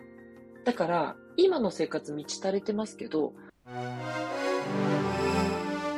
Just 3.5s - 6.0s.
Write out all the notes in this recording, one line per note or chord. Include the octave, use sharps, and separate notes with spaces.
B2 F#5
D#4 C5 F5
C#4 F#4 B4 C#5 C7 D#7
B2 D3 G3
F2 G3 A4 D#7 E7
D4